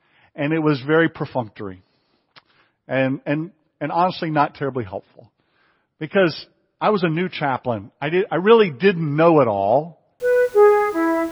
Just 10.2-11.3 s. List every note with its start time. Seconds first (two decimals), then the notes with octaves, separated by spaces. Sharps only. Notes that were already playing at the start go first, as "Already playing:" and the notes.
10.21 B4
10.54 G#4
10.93 E4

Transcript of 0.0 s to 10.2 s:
And it was very perfunctory. And, and, and honestly not terribly helpful. Because I was a new chaplain. I did, I really didn't know it all.